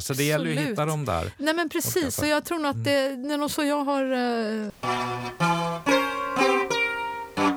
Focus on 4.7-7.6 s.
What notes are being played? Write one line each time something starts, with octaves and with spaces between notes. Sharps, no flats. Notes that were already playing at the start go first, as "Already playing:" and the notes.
A#2
E3
C#4 A#4 C5
B3 C4 G4
A#4
F#2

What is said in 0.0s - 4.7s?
så det gäller ju att hitta dem där. Nej men precis, och jag tror nog att det, det är nog så jag har